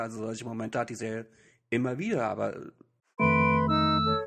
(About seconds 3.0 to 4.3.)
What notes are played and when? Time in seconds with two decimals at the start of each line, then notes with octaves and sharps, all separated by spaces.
3.20 F2 D#3 A3 B4 B5 C6 D7
3.68 D#4 E6
4.07 A4 C#5